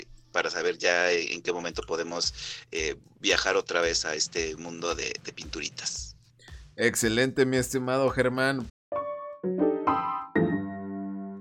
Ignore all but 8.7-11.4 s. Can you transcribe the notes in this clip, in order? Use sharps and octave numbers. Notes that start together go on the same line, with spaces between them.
D5 C#6
F#3
D4 D#4 G4 A4
G5 A5 B5 C6 D#6 E6
E2 G2 F3 A3 A#6
G2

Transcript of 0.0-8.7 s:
para saber ya en qué momento podemos eh, viajar otra vez a este mundo de, pinturitas. Excelente, mi estimado Germán.